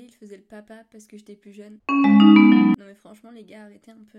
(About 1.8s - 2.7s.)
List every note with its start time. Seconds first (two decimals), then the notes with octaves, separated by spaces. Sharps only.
1.89 C#4
2.04 G#3
2.20 D#4
2.36 B3
2.52 F#3